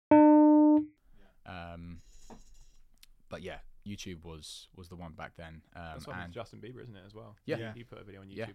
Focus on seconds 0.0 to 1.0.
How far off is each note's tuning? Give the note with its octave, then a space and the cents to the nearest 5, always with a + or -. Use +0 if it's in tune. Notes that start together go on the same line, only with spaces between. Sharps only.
D4 +45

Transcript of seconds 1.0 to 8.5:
Yeah. Um, but yeah, YouTube was was the one back then. Um, That's what and Justin Bieber, isn't it, as well? Yeah. Yeah. He put a video on YouTube Yeah.